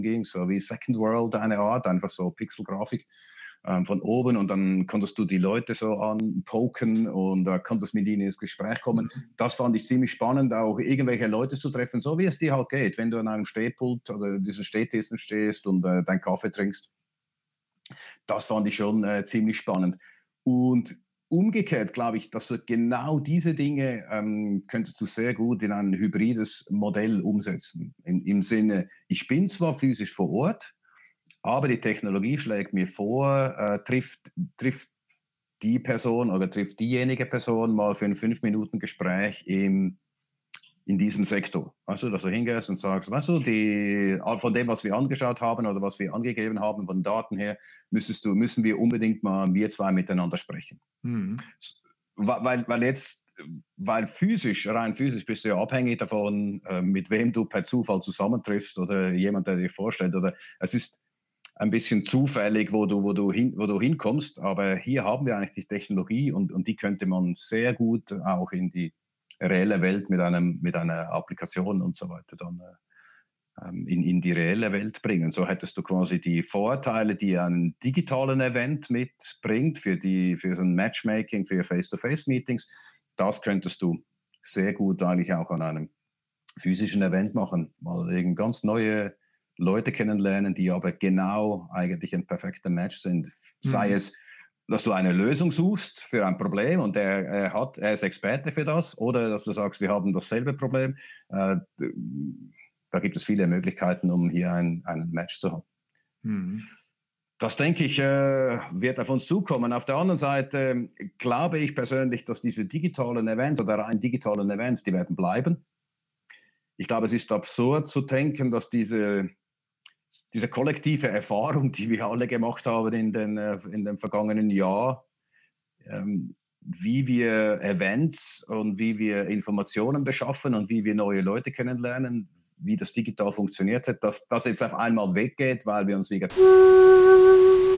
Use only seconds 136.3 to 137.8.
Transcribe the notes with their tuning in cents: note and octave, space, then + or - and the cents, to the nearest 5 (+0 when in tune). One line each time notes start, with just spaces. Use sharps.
F#4 +25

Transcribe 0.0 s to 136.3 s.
gingst, so wie Second World eine Art, einfach so Pixelgrafik ähm, von oben und dann konntest du die Leute so anpoken und äh, konntest mit ihnen ins Gespräch kommen. Das fand ich ziemlich spannend, auch irgendwelche Leute zu treffen, so wie es dir halt geht, wenn du an einem Stehpult oder diesen Stehtissen stehst und äh, deinen Kaffee trinkst. Das fand ich schon äh, ziemlich spannend. Und umgekehrt glaube ich, dass du genau diese Dinge ähm, könntest du sehr gut in ein hybrides Modell umsetzen. In, Im Sinne, ich bin zwar physisch vor Ort, aber die Technologie schlägt mir vor, äh, trifft, trifft die Person oder trifft diejenige Person mal für ein fünf Minuten Gespräch im in diesem Sektor. Also, dass du hingehst und sagst, weißt du, die, von dem, was wir angeschaut haben oder was wir angegeben haben, von Daten her, müsstest du, müssen wir unbedingt mal wir zwei miteinander sprechen. Mhm. Weil, weil jetzt, weil physisch, rein physisch bist du ja abhängig davon, äh, mit wem du per Zufall zusammentriffst oder jemand, der dir vorstellt oder es ist ein bisschen zufällig, wo du, wo du hin, wo du hinkommst. Aber hier haben wir eigentlich die Technologie und, und die könnte man sehr gut auch in die reelle Welt mit einem, mit einer Applikation und so weiter dann äh, ähm, in, in die reelle Welt bringen. So hättest du quasi die Vorteile, die ein digitalen Event mitbringt für die, für so ein Matchmaking, für Face-to-Face-Meetings. Das könntest du sehr gut eigentlich auch an einem physischen Event machen. Mal eben ganz neue Leute kennenlernen, die aber genau eigentlich ein perfekter Match sind. Sei mhm. es dass du eine Lösung suchst für ein Problem und er, er hat, er ist Experte für das, oder dass du sagst, wir haben dasselbe Problem. Äh, da gibt es viele Möglichkeiten, um hier ein, ein Match zu haben. Mhm. Das denke ich, äh, wird auf uns zukommen. Auf der anderen Seite glaube ich persönlich, dass diese digitalen Events oder rein digitalen Events, die werden bleiben. Ich glaube, es ist absurd zu denken, dass diese diese kollektive Erfahrung, die wir alle gemacht haben in den, äh, in dem vergangenen Jahr, ähm, wie wir Events und wie wir Informationen beschaffen und wie wir neue Leute kennenlernen, wie das digital funktioniert hat, dass das jetzt auf einmal weggeht, weil wir uns wieder